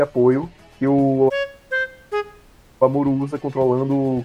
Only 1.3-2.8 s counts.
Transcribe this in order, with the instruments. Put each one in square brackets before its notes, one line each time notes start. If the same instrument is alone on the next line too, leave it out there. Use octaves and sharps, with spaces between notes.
[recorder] C#5
C5
G#4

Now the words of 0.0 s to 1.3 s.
apoio que o